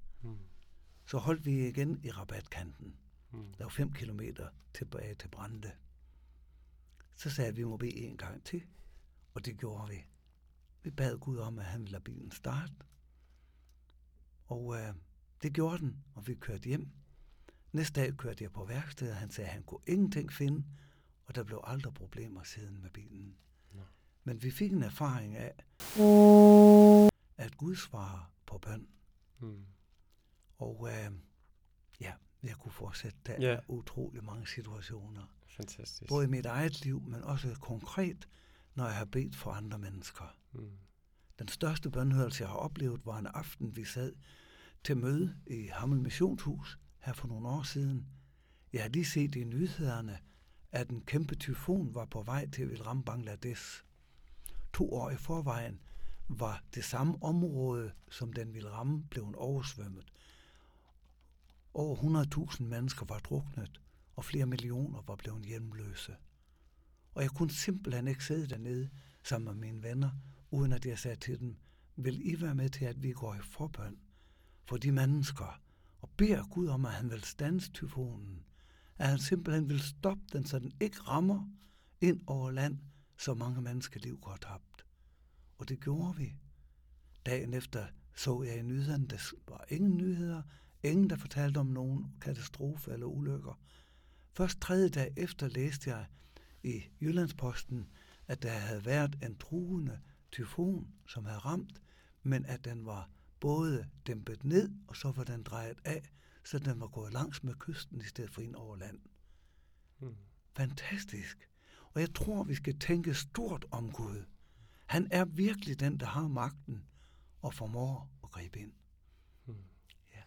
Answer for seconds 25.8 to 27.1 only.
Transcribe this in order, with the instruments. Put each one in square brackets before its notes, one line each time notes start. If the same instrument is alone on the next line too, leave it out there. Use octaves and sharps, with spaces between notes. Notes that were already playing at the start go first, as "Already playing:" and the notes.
[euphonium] G#3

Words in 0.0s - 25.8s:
Mm. Så holdt vi igen i rabatkanten. Mm. Der var fem kilometer tilbage til Brande. Så sagde jeg, at vi må bede en gang til, og det gjorde vi. Vi bad Gud om, at han ville lade bilen starte. Og øh, det gjorde den, og vi kørte hjem. Næste dag kørte jeg på værkstedet, og han sagde, at han kunne ingenting finde, og der blev aldrig problemer siden med bilen. Ja. Men vi fik en erfaring af,